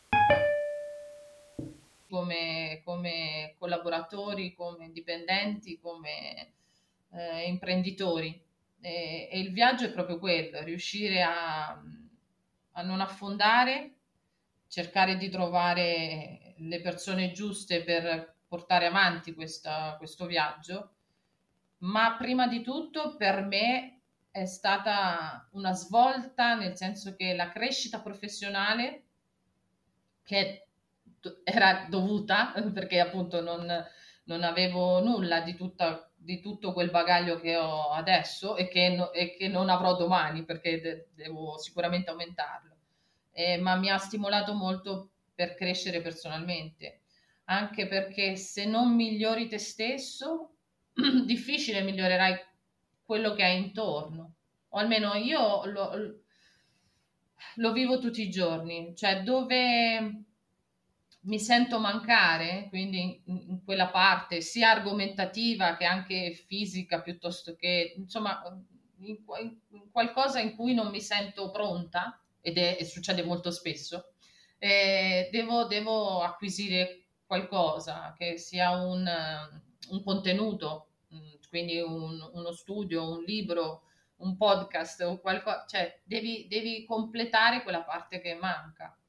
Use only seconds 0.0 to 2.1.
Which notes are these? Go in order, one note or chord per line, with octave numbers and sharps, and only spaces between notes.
G#5
D5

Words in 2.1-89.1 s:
come, come, collaboratori, come dipendenti, come eh, imprenditori. E, e, il viaggio è proprio quello, riuscire a, a non affondare, cercare di trovare le persone giuste per portare avanti questa, questo viaggio, ma prima di tutto per me è stata una svolta nel senso che la crescita professionale che era dovuta perché appunto non, non avevo nulla di, tutta, di, tutto quel bagaglio che ho adesso e che, no, e che non avrò domani perché de- devo sicuramente aumentarlo, eh, ma mi ha stimolato molto per crescere personalmente, anche perché se non migliori te stesso, difficile migliorerai quello che hai intorno, o almeno io lo, lo vivo tutti i giorni, cioè dove mi sento mancare, quindi in, quella parte sia argomentativa che anche fisica, piuttosto che insomma in, in qualcosa in cui non mi sento pronta, ed è, succede molto spesso, eh, devo, devo, acquisire qualcosa che sia un, un contenuto, mm, quindi un, uno studio, un libro, un podcast o qualcosa, cioè devi, devi completare quella parte che manca